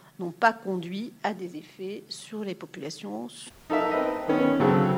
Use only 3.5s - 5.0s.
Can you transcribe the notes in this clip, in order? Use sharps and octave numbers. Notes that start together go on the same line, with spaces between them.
D#4 A4 A#4 E5
C4 B4 D#5
D#3 B3 C#4
C#3 F#3 C4 G#4 A4